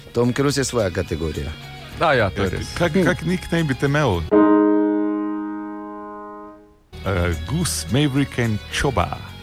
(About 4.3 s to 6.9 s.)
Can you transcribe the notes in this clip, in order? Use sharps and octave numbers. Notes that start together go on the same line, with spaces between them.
G#3 D#4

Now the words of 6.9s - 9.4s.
Uh, Gus, Maverick in Choba.